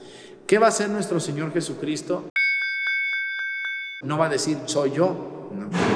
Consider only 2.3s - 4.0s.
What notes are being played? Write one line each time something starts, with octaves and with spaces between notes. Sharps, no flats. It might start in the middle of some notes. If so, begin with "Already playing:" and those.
G6 C#7
G6
G6
G6
G6
G6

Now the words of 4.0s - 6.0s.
No va a decir soy yo.